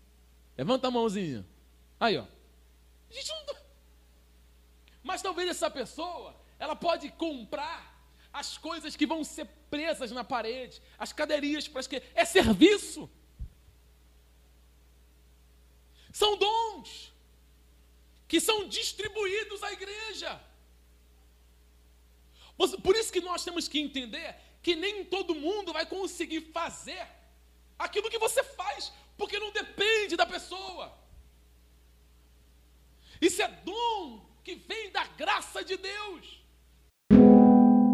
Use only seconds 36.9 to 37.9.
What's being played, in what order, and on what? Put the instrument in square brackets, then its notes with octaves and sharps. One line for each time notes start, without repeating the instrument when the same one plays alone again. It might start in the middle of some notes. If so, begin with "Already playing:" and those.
[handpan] G#3 B3 C4